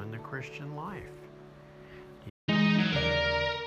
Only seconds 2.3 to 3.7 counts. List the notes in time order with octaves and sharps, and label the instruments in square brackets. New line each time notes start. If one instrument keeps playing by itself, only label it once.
[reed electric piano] E3 G#3 [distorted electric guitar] D#4 D#5
[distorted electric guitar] F#3
[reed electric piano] D#2 C#3 D5 [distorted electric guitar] A#4